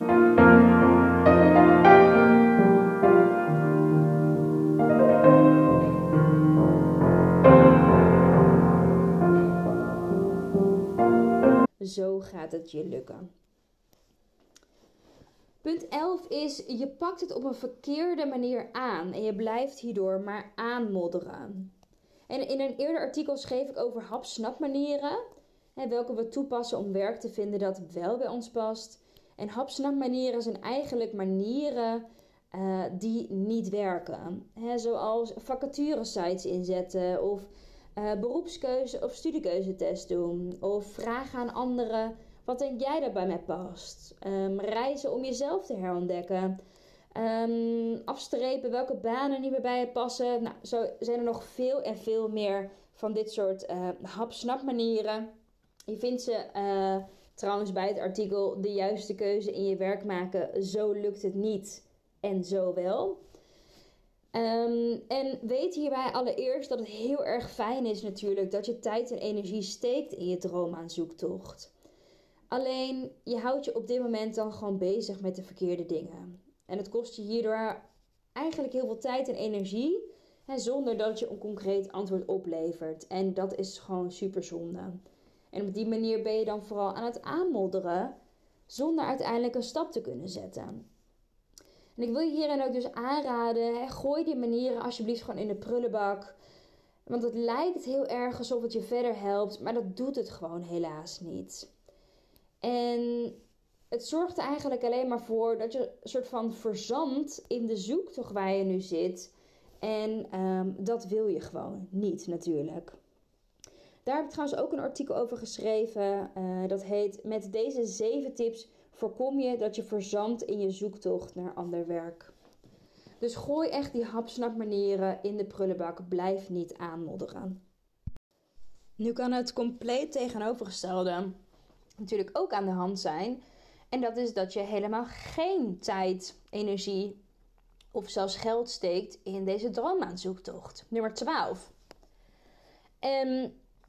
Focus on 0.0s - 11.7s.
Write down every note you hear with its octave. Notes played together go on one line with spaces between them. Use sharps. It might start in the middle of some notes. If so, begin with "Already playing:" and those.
Already playing: F3 A#3 D#4
F4
F2 A#3 A#4
F2
F2 D#4 D#5
F4 F5
F3
G4 G5
A#3
G3
G3 F4 F5
D#3
D#3
D#3
A#3 F5
D#5
C5
D#4 D#5
D#3 C4 C5
F1
D#3
F1
F1
D#2 C4 C5
F1
D#2
F1
A#1 F4
A#1
G3
G3
A#3 F4 F5
A#3 C4 C5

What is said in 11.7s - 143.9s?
Zo gaat het je lukken. Punt 11 is, je pakt het op een verkeerde manier aan en je blijft hierdoor maar aanmodderen. En in een eerder artikel schreef ik over hap-snap-manieren, welke we toepassen om werk te vinden dat wel bij ons past. En hap-snap-manieren zijn eigenlijk manieren uh, die niet werken. Hè, zoals vacaturesites inzetten of uh, beroepskeuze of studiekeuzetest doen of vragen aan anderen wat denk jij dat bij mij past? Um, reizen om jezelf te herontdekken. Um, afstrepen welke banen niet meer bij je passen. Nou, zo zijn er nog veel en veel meer van dit soort uh, hap-snap manieren. Je vindt ze uh, trouwens bij het artikel de juiste keuze in je werk maken. Zo lukt het niet en zo wel. En weet hierbij allereerst dat het heel erg fijn is natuurlijk dat je tijd en energie steekt in je droomaanzoektocht. Alleen je houdt je op dit moment dan gewoon bezig met de verkeerde dingen. En het kost je hierdoor eigenlijk heel veel tijd en energie. Hè, zonder dat je een concreet antwoord oplevert. En dat is gewoon super zonde. En op die manier ben je dan vooral aan het aanmodderen. Zonder uiteindelijk een stap te kunnen zetten. En ik wil je hierin ook dus aanraden. Hè, gooi die manieren alsjeblieft gewoon in de prullenbak. Want het lijkt heel erg alsof het je verder helpt, maar dat doet het gewoon helaas niet. En het zorgt er eigenlijk alleen maar voor dat je een soort van verzandt in de zoektocht waar je nu zit. En ehm, dat wil je gewoon niet natuurlijk. Daar heb ik trouwens ook een artikel over geschreven. Uh, dat heet Met deze zeven tips voorkom je dat je verzandt in je zoektocht naar ander werk. Dus gooi echt die hapsnap manieren in de prullenbak. Blijf niet aanmodderen. Nu kan het compleet tegenovergestelde natuurlijk ook aan de hand zijn. En dat is dat je helemaal geen tijd, energie of zelfs geld steekt in deze droomaanzoektocht. Nummer 12. En